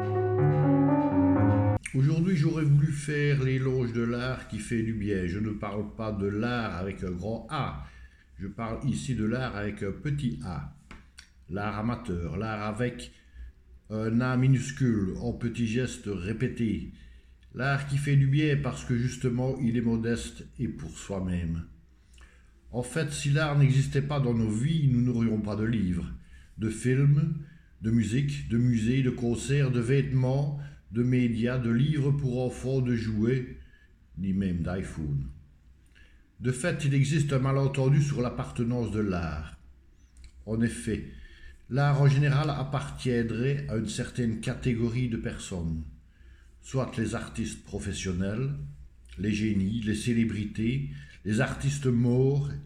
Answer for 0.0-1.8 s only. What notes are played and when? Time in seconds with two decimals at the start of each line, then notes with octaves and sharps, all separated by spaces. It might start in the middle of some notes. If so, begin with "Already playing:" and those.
Already playing: G#2 F#4
0.15 F#4
0.38 D2
0.63 C#4
0.88 D4
1.11 F#2
1.36 G#2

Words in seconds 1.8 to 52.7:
Aujourd'hui, j'aurais voulu faire l'éloge de l'art qui fait du bien. Je ne parle pas de l'art avec un grand A, je parle ici de l'art avec un petit A. L'art amateur, l'art avec un A minuscule, en petits gestes répétés. L'art qui fait du bien parce que justement il est modeste et pour soi-même. En fait, si l'art n'existait pas dans nos vies, nous n'aurions pas de livres, de films, de musique, de musées, de concerts, de vêtements, de médias, de livres pour enfants, de jouets, ni même d'iPhone. De fait, il existe un malentendu sur l'appartenance de l'art. En effet, l'art en général appartiendrait à une certaine catégorie de personnes, soit les artistes professionnels, les génies, les célébrités, les artistes morts